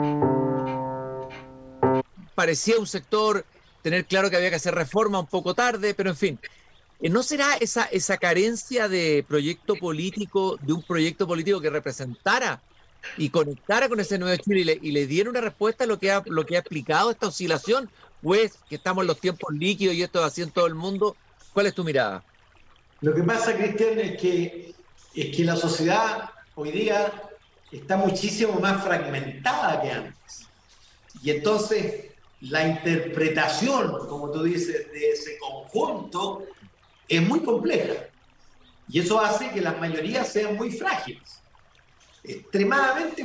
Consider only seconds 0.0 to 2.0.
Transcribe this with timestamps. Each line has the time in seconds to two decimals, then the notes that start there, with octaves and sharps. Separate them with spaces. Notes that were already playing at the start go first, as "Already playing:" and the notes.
Already playing: D3
0.22 C3
1.83 C3